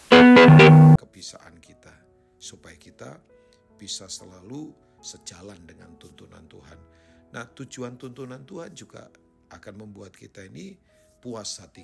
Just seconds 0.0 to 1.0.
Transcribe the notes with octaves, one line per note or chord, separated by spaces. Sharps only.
B3 G#4 B4
G#4 B4
D#3
G4 A#4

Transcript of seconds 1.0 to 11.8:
kebisaan kita. Supaya kita bisa selalu sejalan dengan tuntunan Tuhan. Nah tujuan tuntunan Tuhan juga akan membuat kita ini puas hati